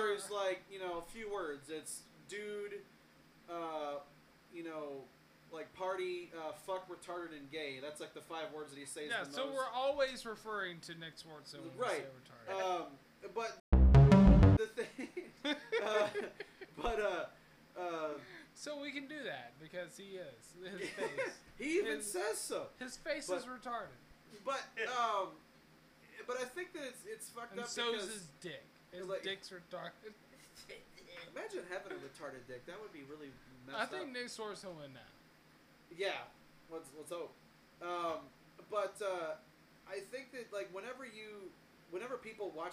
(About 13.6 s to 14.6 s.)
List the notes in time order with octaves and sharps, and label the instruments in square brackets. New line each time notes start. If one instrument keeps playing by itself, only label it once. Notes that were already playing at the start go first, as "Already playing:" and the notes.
[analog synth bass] C2
C#3
G3
A#1
G2